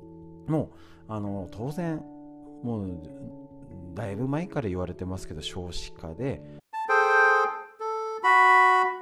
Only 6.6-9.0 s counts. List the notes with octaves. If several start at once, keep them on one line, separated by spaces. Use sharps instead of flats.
A5
G#4 A4 C5 G5
A4
F#4 B5